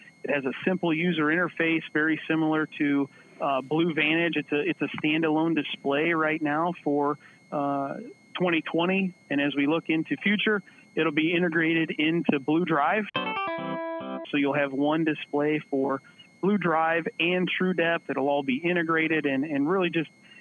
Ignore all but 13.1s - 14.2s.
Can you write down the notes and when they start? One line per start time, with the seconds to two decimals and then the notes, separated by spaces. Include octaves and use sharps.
13.16 F#3 B3 D4 C5
13.26 A4
13.36 G4
13.47 E4
13.58 E3 G3 C4
14.00 G3 C4